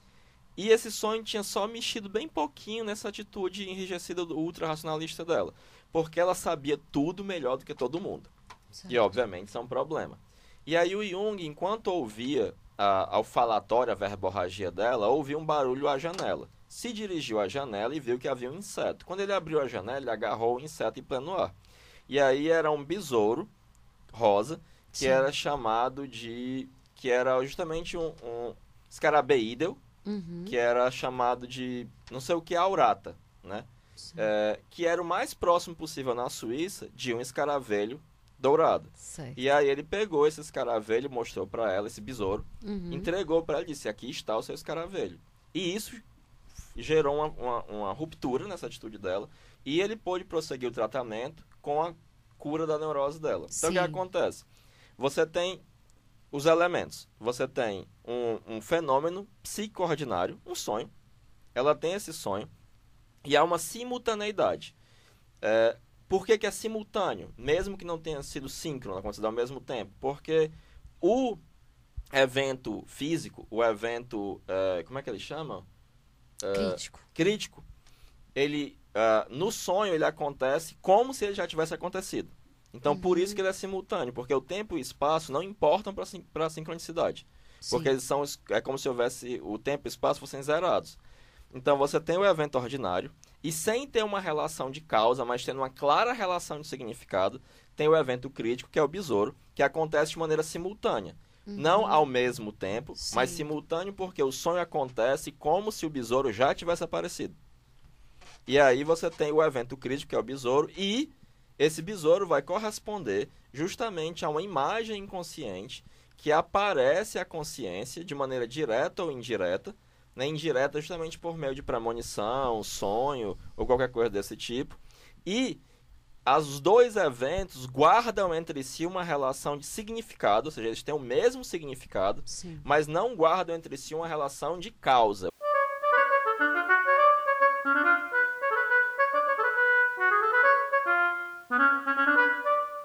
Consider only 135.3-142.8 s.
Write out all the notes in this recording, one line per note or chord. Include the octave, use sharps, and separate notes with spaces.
D5
C#5
D5
B4
C#5
C#5
A4
D4
F4
F#4
C#5
D5
C#5
C#5
C#4
D4
F4
B4
C#5
A4
B4
B4
C#5
D5
C#5
A4
B4
B4
F#4
G#4
A4
B4
C#5
C#5
F4
B3
C#4
C#4
C#4
D4
B4
D5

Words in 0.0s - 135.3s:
E esse sonho tinha só mexido bem pouquinho nessa atitude enrijecida ultra-racionalista dela. Porque ela sabia tudo melhor do que todo mundo. Certo. E obviamente isso é um problema. E aí o Jung, enquanto ouvia a, ao falatório, a verborragia dela, ouviu um barulho à janela. Se dirigiu à janela e viu que havia um inseto. Quando ele abriu a janela, ele agarrou o inseto em pleno ar. E aí era um besouro rosa, que Sim. era chamado de... que era justamente um, um escarabeídeo, Uhum, que era chamado de não sei o que aurata, né? sim. É, que era o mais próximo possível na Suíça de um escaravelho dourado. E aí ele pegou esse escaravelho, mostrou para ela esse besouro, Uhum. entregou para ela e disse: "Aqui está o seu escaravelho". E isso gerou uma, uma, uma ruptura nessa atitude dela e ele pôde prosseguir o tratamento com a cura da neurose dela. Então o que Sim. acontece? Você tem os elementos. Você tem um, um fenômeno psicoordinário, um sonho. Ela tem esse sonho e há uma simultaneidade. É, por que, que é simultâneo? Mesmo que não tenha sido síncrono, acontecido ao mesmo tempo. Porque o evento físico, o evento. é, como é que ele chama? Crítico. Crítico. Ele. ah, no sonho ele acontece como se ele já tivesse acontecido. Então por isso que ele é simultâneo, porque o tempo e o espaço não importam para a sincronicidade. Porque Sim. eles são, é como se houvesse o tempo e o espaço fossem zerados. Então você tem o evento ordinário e sem ter uma relação de causa, mas tendo uma clara relação de significado, tem o evento crítico, que é o besouro, que acontece de maneira simultânea. Não ao mesmo tempo, mas Sim. simultâneo porque o sonho acontece como se o besouro já tivesse aparecido. E aí você tem o evento crítico, que é o besouro, e esse besouro vai corresponder justamente a uma imagem inconsciente que aparece à consciência de maneira direta ou indireta, né? indireta justamente por meio de premonição, sonho ou qualquer coisa desse tipo. E os dois eventos guardam entre si uma relação de significado, ou seja, eles têm o mesmo significado, Sim. mas não guardam entre si uma relação de causa.